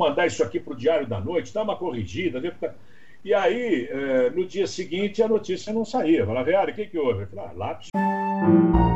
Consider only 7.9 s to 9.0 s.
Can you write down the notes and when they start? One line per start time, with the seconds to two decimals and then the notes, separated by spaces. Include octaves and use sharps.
7.94 G3 A5
8.42 A2 F3
8.74 A#1 F#5 A#5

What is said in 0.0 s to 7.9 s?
mandar isso aqui para o Diário da Noite, dá uma corrigida. E aí, é, no dia seguinte, a notícia não saía. Eu falava, Reale, o que, que houve? Eu falava, ah, lápis